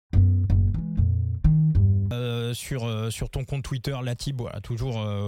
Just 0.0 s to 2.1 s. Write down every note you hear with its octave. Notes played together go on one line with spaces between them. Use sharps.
F#2 B3
F#1 A2
E3 G#3
F2 A#2
D#3
E2 G2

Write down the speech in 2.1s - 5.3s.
sur sur ton compte Twitter, la Thib, voilà, toujours